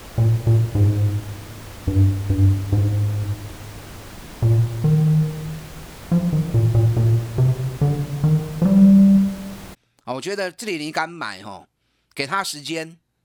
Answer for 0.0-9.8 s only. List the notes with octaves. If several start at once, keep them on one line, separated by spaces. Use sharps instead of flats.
A#2
A#2
G#2
G2
G2
G#2
A#2
D#3
F3
D#3
A#2
A#2
A#2
C3
D3
D#3
F3
G3